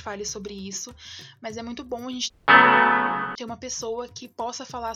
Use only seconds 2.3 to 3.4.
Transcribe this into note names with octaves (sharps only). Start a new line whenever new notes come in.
C#3 F#3 A3 B3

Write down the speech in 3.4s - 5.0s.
ter uma pessoa que possa falar